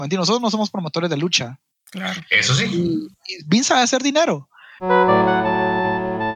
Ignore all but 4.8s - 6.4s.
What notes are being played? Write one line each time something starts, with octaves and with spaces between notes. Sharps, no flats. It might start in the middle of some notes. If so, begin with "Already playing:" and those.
Already playing: F#3
B4
A2 D5
F#5
F#3 A5
A2
A5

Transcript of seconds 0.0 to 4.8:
mentir, nosotros no somos promotores de lucha. Claro. Eso sí. y Vince sabe hacer dinero.